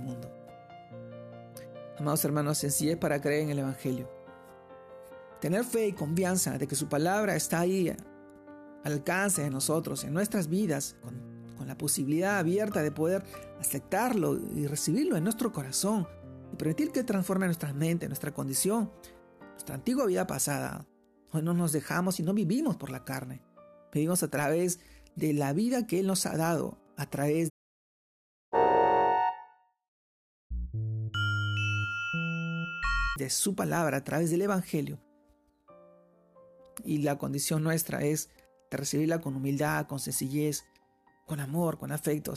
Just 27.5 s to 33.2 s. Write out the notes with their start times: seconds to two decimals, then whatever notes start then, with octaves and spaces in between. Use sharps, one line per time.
28.54 C2 F#2 C#3 F#5 A5 A#5
30.50 A#1
30.73 A2
31.14 G#2 F6 F#7
31.57 E7
32.13 E3
32.83 E1 C#6 F6 A#6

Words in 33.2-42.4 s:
de su palabra, a través del Evangelio. Y la condición nuestra es recibirla con humildad, con sencillez, con amor, con afecto,